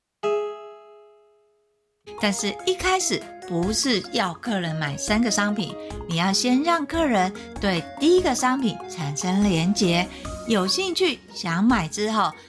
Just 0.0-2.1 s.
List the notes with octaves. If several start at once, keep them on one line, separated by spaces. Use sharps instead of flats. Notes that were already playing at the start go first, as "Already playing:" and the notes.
G#4 E5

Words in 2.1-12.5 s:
但是一开始不是要客人买三个商品，你要先让客人对第一个商品产生连结，有兴趣想买之后，